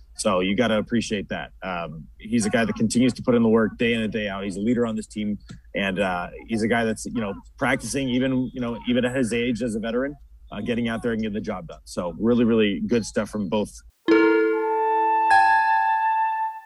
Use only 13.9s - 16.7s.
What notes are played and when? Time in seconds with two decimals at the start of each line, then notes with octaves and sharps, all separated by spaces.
14.08 E4 A4 A#4
14.55 A5
15.30 G5 G#6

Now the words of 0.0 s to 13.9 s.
So you got to appreciate that. Um, he's a guy that continues to put in the work day in and day out. He's a leader on this team, and uh, he's a guy that's you know practicing even you know even at his age as a veteran, uh, getting out there and getting the job done. So really, really good stuff from both